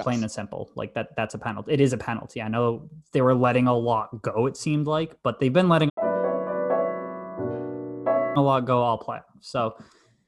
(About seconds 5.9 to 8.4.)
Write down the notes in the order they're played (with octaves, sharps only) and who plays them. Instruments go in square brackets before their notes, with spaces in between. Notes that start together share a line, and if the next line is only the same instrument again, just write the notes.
[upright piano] E5
[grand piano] F#3 A#3 C#4 E4 [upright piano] B4 D5
[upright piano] C#5 E5
B4 D5
C#5 E5
[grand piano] B2 A#3 D4 F#4
[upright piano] C#5 E5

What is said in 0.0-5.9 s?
plain and simple. Like that that's a penalty it is a penalty. I know they were letting a lot go it seemed like but they've been letting